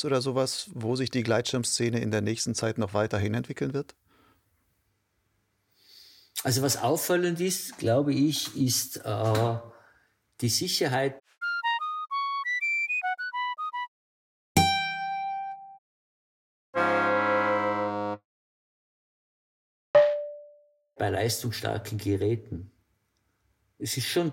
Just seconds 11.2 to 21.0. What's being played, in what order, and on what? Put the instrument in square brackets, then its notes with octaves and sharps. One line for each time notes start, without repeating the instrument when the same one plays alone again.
[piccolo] F6
A#5
D#6
C#6
B6
D7
D#7
F#5
F#6
B5
D#6
B5
[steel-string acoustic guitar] G5
[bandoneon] G#2 [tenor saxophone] F3 [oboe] C#4 [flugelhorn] C5
[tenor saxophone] E4
[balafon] D5